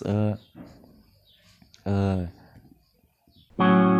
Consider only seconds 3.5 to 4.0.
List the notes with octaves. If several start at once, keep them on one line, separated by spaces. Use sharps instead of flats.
A2 F#3 C#4 F#4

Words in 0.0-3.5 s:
Uh, uh,